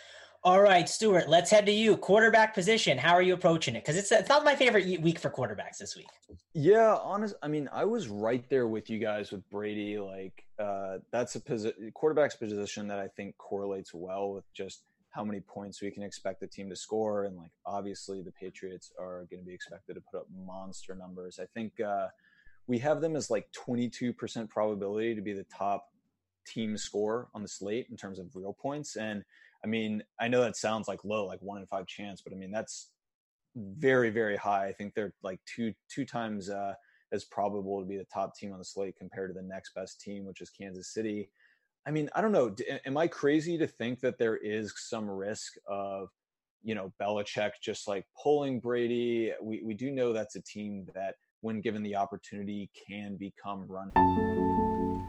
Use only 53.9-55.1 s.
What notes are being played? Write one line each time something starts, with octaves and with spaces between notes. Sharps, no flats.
F#2 A5
A3
F#2
A3
F#2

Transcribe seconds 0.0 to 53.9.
All right, Stewart, let's head to you. Quarterback position. How are you approaching it? Because it's, it's not my favorite week for quarterbacks this week. Yeah, honest. I mean, I was right there with you guys with Brady. Like, uh, that's a posi- quarterback's position that I think correlates well with just how many points we can expect the team to score. And like, obviously, the Patriots are going to be expected to put up monster numbers. I think uh, we have them as like 22% probability to be the top team score on the slate in terms of real points. And I mean, I know that sounds like low, like one in five chance, but I mean that's very, very high. I think they're like two two times uh, as probable to be the top team on the slate compared to the next best team, which is Kansas City. I mean, I don't know. Am I crazy to think that there is some risk of, you know, Belichick just like pulling Brady? We we do know that's a team that, when given the opportunity, can become run